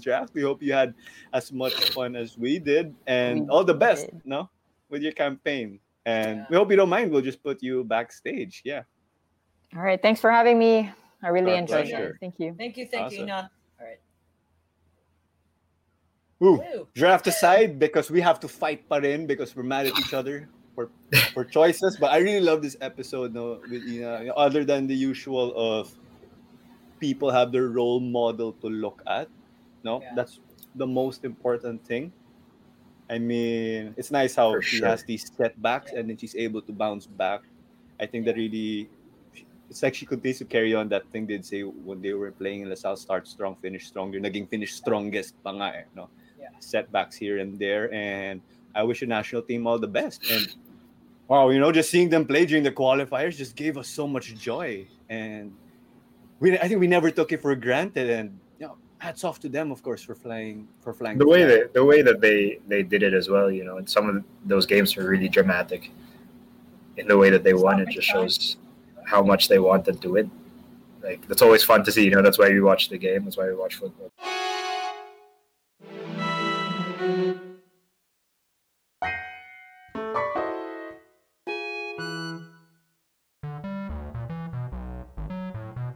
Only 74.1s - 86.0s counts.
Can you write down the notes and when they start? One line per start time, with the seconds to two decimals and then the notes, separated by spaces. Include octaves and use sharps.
74.21 F4 F#4 G#4 F#5 G#5
75.78 E3 G3 A3
76.19 E5 B5
76.55 F3 F#3
76.98 F#4
79.02 F#5 G6 A#6 C7 D#7
79.95 A3
80.14 D5 B5 C#6 D6 B6
80.35 E4 F#4 A4 C5 D#5
81.47 F4 G#4 G#5
81.98 E3 F#6
83.43 D3
83.64 G3
83.89 D2
84.15 A#2
84.30 E3
84.53 B2
84.72 B1
85.17 G#1
85.30 F#3
85.54 A2
85.76 B2